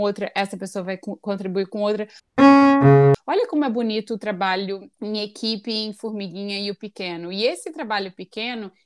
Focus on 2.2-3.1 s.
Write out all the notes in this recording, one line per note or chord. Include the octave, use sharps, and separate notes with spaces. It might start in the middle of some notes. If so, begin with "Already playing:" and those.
C#4
C#3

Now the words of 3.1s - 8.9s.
Olha como é bonito o trabalho em equipe, em formiguinha e o pequeno. E esse trabalho pequeno